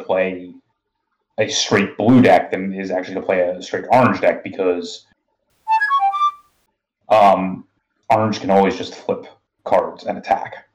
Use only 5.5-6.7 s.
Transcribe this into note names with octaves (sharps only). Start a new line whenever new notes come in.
A5
G#6
C#6
G5
D6